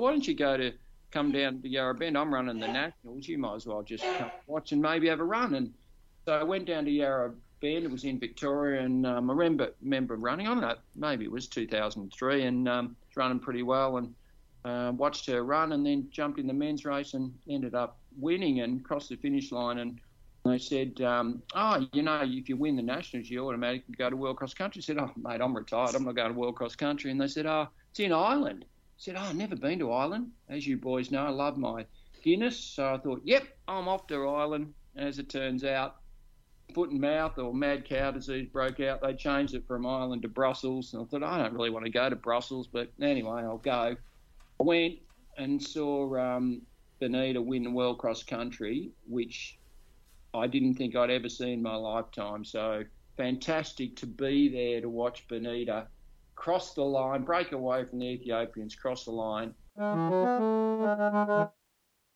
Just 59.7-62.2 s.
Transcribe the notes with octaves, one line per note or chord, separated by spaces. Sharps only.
G#3
E3
F#3
B3
A3
G#3
G#3
G#3
G#3
E3